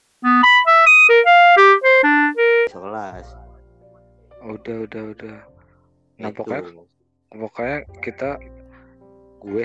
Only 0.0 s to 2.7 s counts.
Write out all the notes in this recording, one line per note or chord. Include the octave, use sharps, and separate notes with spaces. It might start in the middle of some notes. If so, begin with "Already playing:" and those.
B3
B5
E5
D#6
A#4
F5
G4
C5
D4
A#4